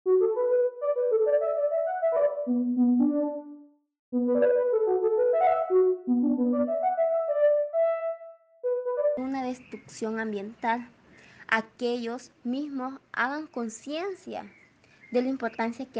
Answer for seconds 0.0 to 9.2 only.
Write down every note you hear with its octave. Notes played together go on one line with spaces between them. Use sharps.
F#4
A4
B4
B4
D5
B4
A4
D5
E5
D5
E5
F#5
E5
B4
D5
B3
B3
D4
B3
B4
D5
B4
B4
A4
F#4
A4
B4
E5
F#5
E5
F#4
B3
D4
B3
D5
E5
F#5
E5
E5
D5
E5
B4
B4
D5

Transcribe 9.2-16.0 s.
una destrucción ambiental aquellos mismos hagan conciencia de la importancia que